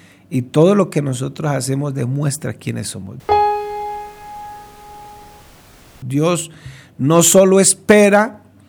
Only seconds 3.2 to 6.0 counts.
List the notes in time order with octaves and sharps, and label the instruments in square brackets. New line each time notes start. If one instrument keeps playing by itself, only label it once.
[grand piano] G#4 G#5